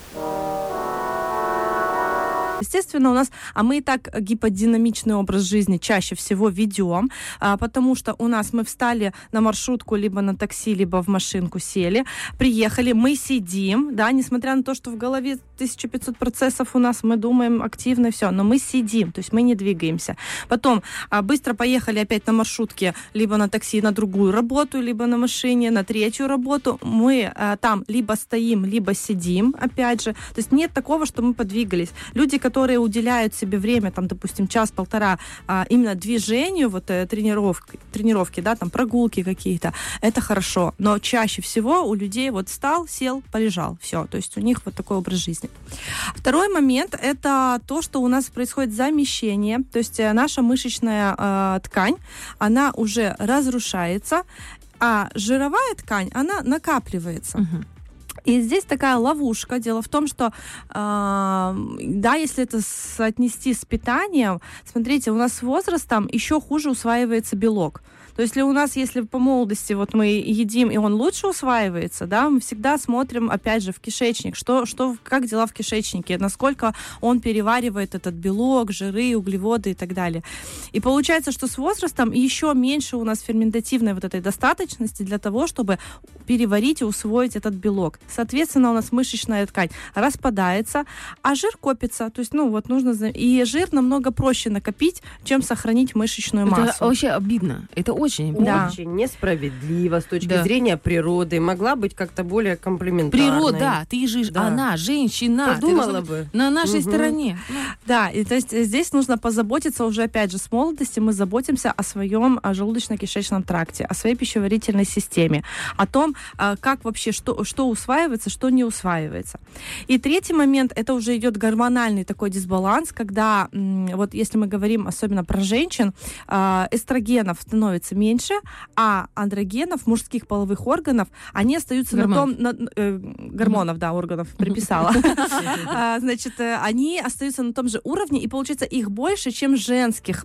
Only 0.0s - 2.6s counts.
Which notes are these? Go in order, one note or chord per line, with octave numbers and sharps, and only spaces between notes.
D#2 D#3 G3
F2 C3 E3 A3 E4 F#4
A#2 F3 A3
F#2 D3 G3 A#3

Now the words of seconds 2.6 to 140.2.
Естественно, у нас, а мы и так гиподинамичный образ жизни чаще всего ведем, а, потому что у нас мы встали на маршрутку, либо на такси, либо в машинку сели, приехали, мы сидим, да, несмотря на то, что в голове 1500 процессов у нас, мы думаем активно, все, но мы сидим, то есть мы не двигаемся. Потом а, быстро поехали опять на маршрутке, либо на такси на другую работу, либо на машине на третью работу. Мы а, там либо стоим, либо сидим, опять же. То есть нет такого, что мы подвигались. Люди, которые уделяют себе время, там, допустим, час-полтора а, именно движению, вот э, тренировки, тренировки, да, там прогулки какие-то, это хорошо. Но чаще всего у людей вот встал, сел, полежал, все. То есть у них вот такой образ жизни. Второй момент это то, что у нас происходит замещение, то есть э, наша мышечная э, ткань, она уже разрушается, а жировая ткань, она накапливается. И здесь такая ловушка. Дело в том, что, э, да, если это соотнести с питанием, смотрите, у нас с возрастом еще хуже усваивается белок. То есть, если у нас, если по молодости вот мы едим, и он лучше усваивается, да, мы всегда смотрим, опять же, в кишечник, что, что, как дела в кишечнике, насколько он переваривает этот белок, жиры, углеводы и так далее. И получается, что с возрастом еще меньше у нас ферментативной вот этой достаточности для того, чтобы переварить и усвоить этот белок. Соответственно, у нас мышечная ткань распадается, а жир копится. То есть, ну, вот нужно... И жир намного проще накопить, чем сохранить мышечную массу. Это вообще обидно. Это очень обидно. Да. Очень несправедливо с точки Да. зрения природы. Могла быть как-то более комплементарной. Природа, да, ты же, Да. она, женщина. Подумала бы. На нашей Мгм. стороне. Да, и то есть здесь нужно позаботиться уже, опять же, с молодости мы заботимся о своем а, желудочно-кишечном тракте, о своей пищеварительной системе, о том, а, как вообще, что, что усваивается, что не усваивается. И третий момент, это уже идет гормональный такой дисбаланс, когда, вот если мы говорим особенно про женщин, а, эстрогенов становится меньше, а андрогенов, мужских половых органов, они остаются Гормонов. на том, на- э, гормонов, да, органов, приписала. А, Значит, э, они остаются на том же уровне, и получается их больше, чем женских